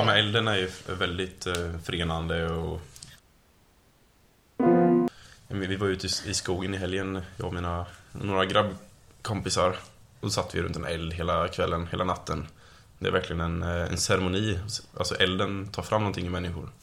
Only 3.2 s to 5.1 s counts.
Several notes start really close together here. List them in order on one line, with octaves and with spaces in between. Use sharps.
B3 F4 F3